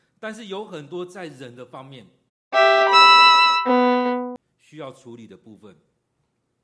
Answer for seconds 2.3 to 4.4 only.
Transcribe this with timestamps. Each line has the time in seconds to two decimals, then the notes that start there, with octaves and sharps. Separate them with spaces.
2.53 G4 E5
2.89 B5 E6
3.67 B3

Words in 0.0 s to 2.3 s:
但是有很多在人的方面